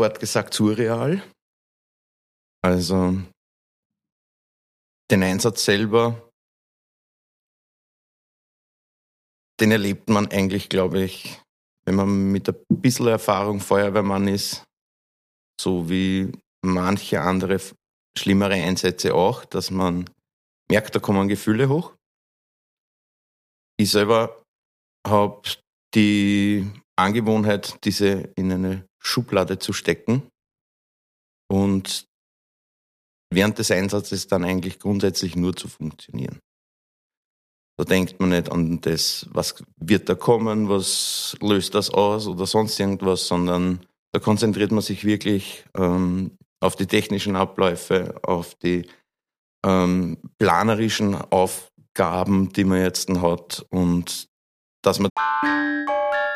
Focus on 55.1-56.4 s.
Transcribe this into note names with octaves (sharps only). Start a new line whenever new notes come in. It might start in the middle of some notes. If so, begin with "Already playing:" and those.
A5 C6 D6 E6 F#6 G6
D4 G6 G#6 A#6
D5 G#5 C#6
F6 G#6 A6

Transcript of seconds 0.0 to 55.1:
Wort gesagt surreal. Also den Einsatz selber, den erlebt man eigentlich, glaube ich, wenn man mit ein bisschen Erfahrung Feuerwehrmann ist, so wie manche andere schlimmere Einsätze auch, dass man merkt, da kommen Gefühle hoch. Ich selber habe die Angewohnheit, diese in eine Schublade zu stecken und während des Einsatzes dann eigentlich grundsätzlich nur zu funktionieren. Da denkt man nicht an das, was wird da kommen, was löst das aus oder sonst irgendwas, sondern da konzentriert man sich wirklich ähm, auf die technischen Abläufe, auf die ähm, planerischen Aufgaben, die man jetzt hat und dass man